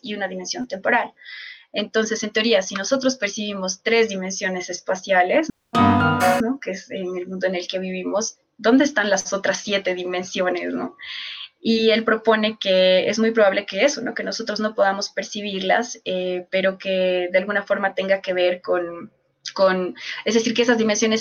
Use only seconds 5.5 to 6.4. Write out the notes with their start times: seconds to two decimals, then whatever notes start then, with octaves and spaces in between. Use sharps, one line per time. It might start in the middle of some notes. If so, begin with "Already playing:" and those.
5.75 G2 A#3 B3 D#6
6.00 D#3 F6
6.21 A#3 C#5 F#5